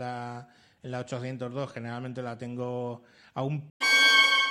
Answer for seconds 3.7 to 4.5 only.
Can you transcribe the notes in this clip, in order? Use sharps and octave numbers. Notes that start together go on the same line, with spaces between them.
C#6 G6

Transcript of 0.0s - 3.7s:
la en la 802 generalmente la tengo a un